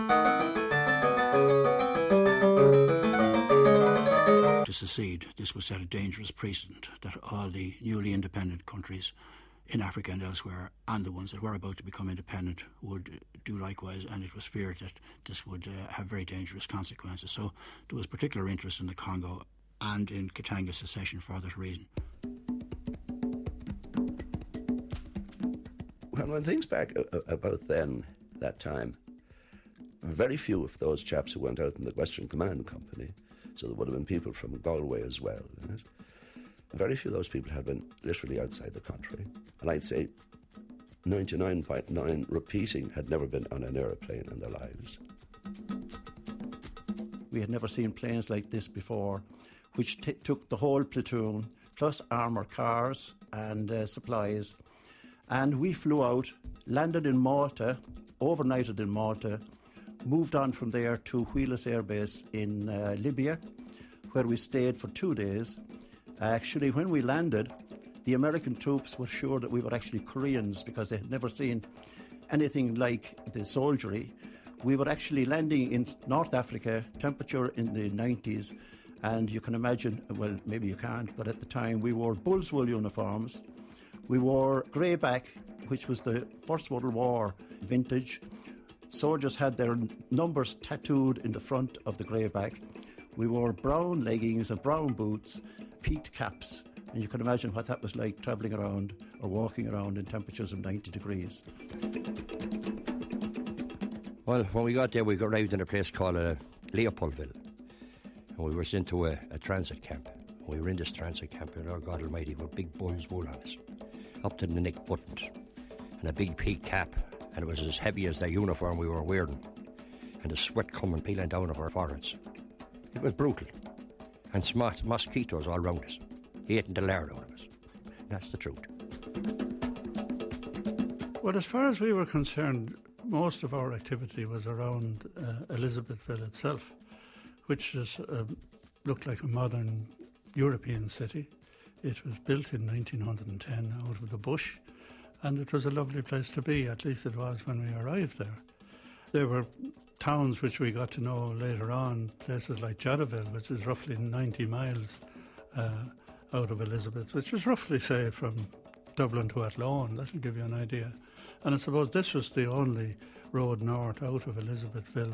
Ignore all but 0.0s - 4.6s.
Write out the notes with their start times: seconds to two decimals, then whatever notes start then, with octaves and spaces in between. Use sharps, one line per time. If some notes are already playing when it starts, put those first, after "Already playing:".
Already playing: A3
0.09 D#3 F#5
0.25 C4 F#5
0.40 E3 G5
0.55 A3 G#5
0.71 D3 A5
0.87 C4 A5
1.02 B2 G#5
1.17 B3 A5
1.33 C#3 G#5
1.48 C#4
1.64 B2
1.79 C4 G5
1.95 E3 G#5
2.10 G3 G#5
2.26 C3 A5
2.42 G3
2.57 C#3
2.73 C4
2.88 E3
3.03 A3 G#5
3.13 F#5
3.19 A2 F5
3.34 A#3 C5
3.49 C#3 D5
3.65 G#3 C#5
3.75 C5
3.80 D3
3.86 B4
3.96 A3 C5
4.06 C#5
4.11 D#3 D5
4.26 G#3 C#5
4.37 C5
4.42 D3 A#4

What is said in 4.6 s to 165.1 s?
to secede, this would set a dangerous precedent that all the newly independent countries in Africa and elsewhere, and the ones that were about to become independent, would do likewise. And it was feared that this would uh, have very dangerous consequences. So there was particular interest in the Congo and in Katanga secession for that reason. Well when one thinks back about then, that time, very few of those chaps who went out in the Western Command Company, so there would have been people from Galway as well. Very few of those people had been literally outside the country. And I'd say 99.9 repeating had never been on an aeroplane in their lives. We had never seen planes like this before, which t- took the whole platoon, plus armoured cars and uh, supplies. And we flew out, landed in Malta, overnighted in Malta, moved on from there to Wheelus Air Base in uh, Libya, where we stayed for two days. Actually, when we landed, the American troops were sure that we were actually Koreans because they had never seen anything like the soldiery. We were actually landing in North Africa, temperature in the 90s, and you can imagine, well, maybe you can't, but at the time we wore bull's wool uniforms. We wore greyback, which was the First World War vintage. Soldiers had their numbers tattooed in the front of the greyback. We wore brown leggings and brown boots, peaked caps, and you can imagine what that was like travelling around or walking around in temperatures of 90 degrees. Well, when we got there, we arrived in a place called uh, Leopoldville. And we were sent to a, a transit camp. And We were in this transit camp, and our God Almighty, with big bull's wool on us, up to the neck buttons, and a big peak cap, and it was as heavy as the uniform we were wearing, and the sweat coming peeling down off our foreheads. It was brutal, and smart mosquitoes all round us, eating the lard out of us. That's the truth. Well, as far as we were concerned, most of our activity was around uh, Elizabethville itself, which is, uh, looked like a modern European city. It was built in 1910 out of the bush, and it was a lovely place to be, at least it was when we arrived there. There were towns which we got to know later on, places like Jadotville, which is roughly 90 miles uh, out of Elizabeth, which was roughly, say, from Dublin to Athlone. That'll give you an idea. And I suppose this was the only road north out of Elizabethville